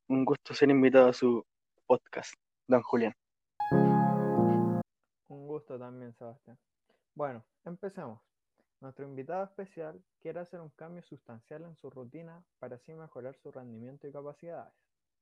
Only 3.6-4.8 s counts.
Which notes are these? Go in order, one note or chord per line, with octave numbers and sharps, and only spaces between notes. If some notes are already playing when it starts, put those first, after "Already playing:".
Already playing: G#5
C#3 F3 G#3
A#2 F3 G#3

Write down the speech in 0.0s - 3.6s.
Un gusto ser invitado a su podcast, don Julián.